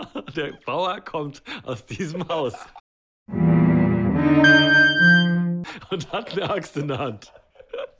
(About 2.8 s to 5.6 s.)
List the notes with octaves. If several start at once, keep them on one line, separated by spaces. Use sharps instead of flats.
E2 A#2 G3
D3 D#4
G6
F3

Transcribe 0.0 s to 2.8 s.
Der Bauer kommt aus diesem Haus